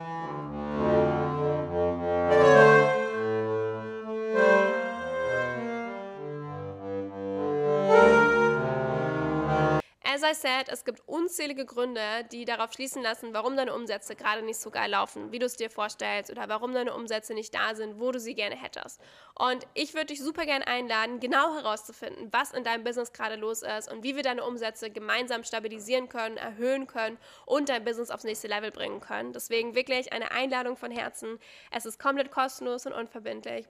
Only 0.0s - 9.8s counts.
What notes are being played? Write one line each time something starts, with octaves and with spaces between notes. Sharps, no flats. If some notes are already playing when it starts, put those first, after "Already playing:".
Already playing: E3
D2
D2
F2
D3
F2
F2
F2
D3
D5
C#5
A3 C5
A3
A2
A3
A3
A3
G3 C5
A#3
E2
B2
A#3
G3
D3
G2
G2
G2
D3
G3
A4
D2 A#4
D2
C3
D#3
D2
D#3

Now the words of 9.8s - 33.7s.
As I said, es gibt unzählige Gründe, die darauf schließen lassen, warum deine Umsätze gerade nicht so geil laufen, wie du es dir vorstellst, oder warum deine Umsätze nicht da sind, wo du sie gerne hättest. Und ich würde dich super gerne einladen, genau herauszufinden, was in deinem Business gerade los ist und wie wir deine Umsätze gemeinsam stabilisieren können, erhöhen können und dein Business aufs nächste Level bringen können. Deswegen wirklich eine Einladung von Herzen. Es ist komplett kostenlos und unverbindlich.